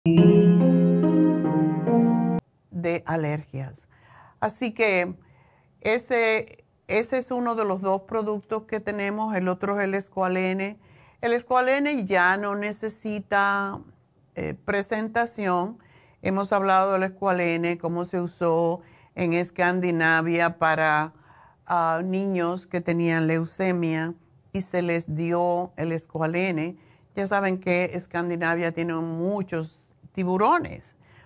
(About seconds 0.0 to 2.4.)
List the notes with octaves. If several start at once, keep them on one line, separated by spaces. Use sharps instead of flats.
E3
F3 G#3
C4
D#4
D#3
A#3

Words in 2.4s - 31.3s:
de alergias. Así que Ese, ese es uno de los dos productos que tenemos, el otro es el escualene. El escualene ya no necesita eh, presentación. Hemos hablado del escualene, cómo se usó en Escandinavia para ah, niños que tenían leucemia y se les dio el escualene. Ya saben que Escandinavia tiene muchos tiburones.